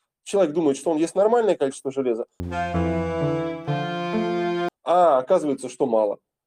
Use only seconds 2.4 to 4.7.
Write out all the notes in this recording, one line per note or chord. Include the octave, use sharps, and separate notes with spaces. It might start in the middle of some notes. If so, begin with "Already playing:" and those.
Already playing: F2
F3 F4
F2 E3 E4
D3
D3 F3 F4
A3